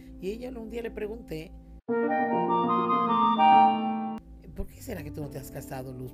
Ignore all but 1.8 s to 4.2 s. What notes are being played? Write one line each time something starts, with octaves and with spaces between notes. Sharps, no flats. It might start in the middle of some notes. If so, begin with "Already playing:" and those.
A#3 A#4
D4
D#5 G5
A#3
F3 G5 A#5
F3 A#5 D6
A#3 C6 D#6
F4
A#3 C6 D#6
A3 A#5 D6
A3
D#4 G5 A#5
A3